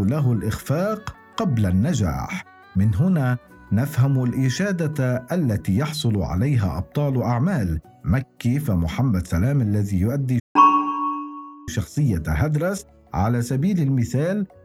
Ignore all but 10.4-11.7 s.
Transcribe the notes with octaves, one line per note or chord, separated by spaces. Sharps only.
D4 A#5 B5 C#6